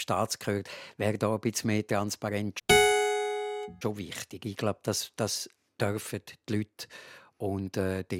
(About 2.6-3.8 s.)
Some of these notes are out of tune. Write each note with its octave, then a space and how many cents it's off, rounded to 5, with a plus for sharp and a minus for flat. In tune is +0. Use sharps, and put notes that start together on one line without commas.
G#4 +10 F#5 +0